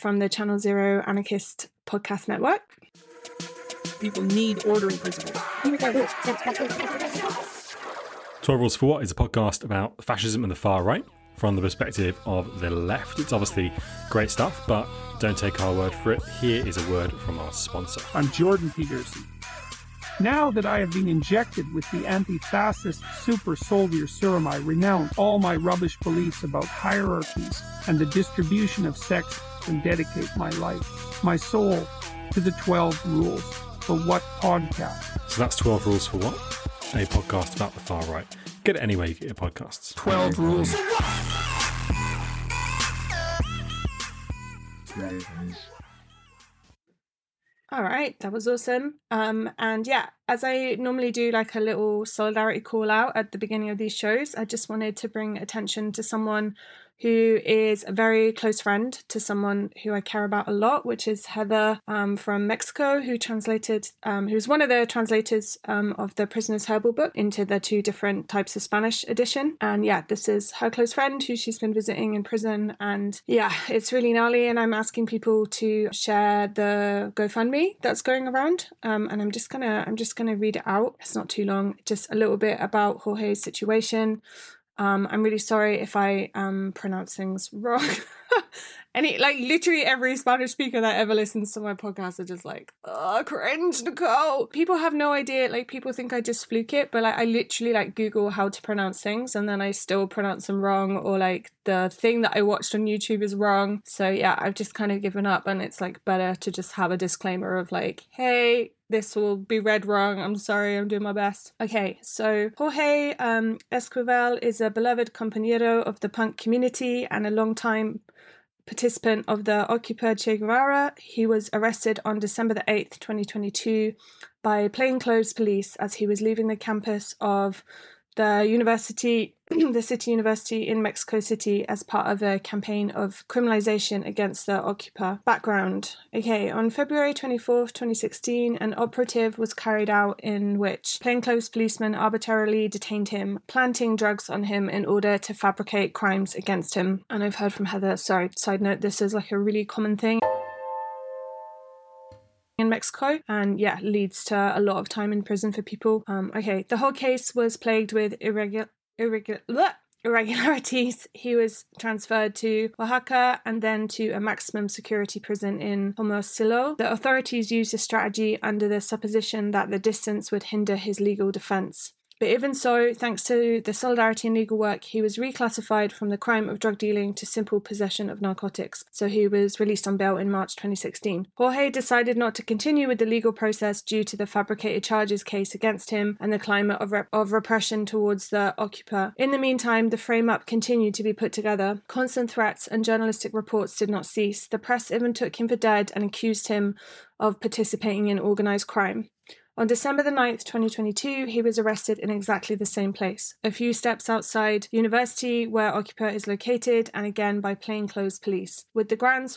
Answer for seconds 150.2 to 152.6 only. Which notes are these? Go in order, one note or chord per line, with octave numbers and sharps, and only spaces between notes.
C5 D#5 A5